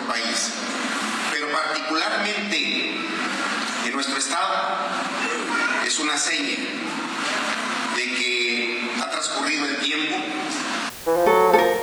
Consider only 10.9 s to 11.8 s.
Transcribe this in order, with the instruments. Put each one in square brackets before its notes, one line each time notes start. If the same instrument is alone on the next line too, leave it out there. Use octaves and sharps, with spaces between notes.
[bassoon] E3
F3
[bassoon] F#3 [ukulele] A4
[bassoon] F3 [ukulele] A4
[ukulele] A#4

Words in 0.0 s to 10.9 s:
país, pero particularmente en nuestro estado, es una seña de que ha transcurrido el tiempo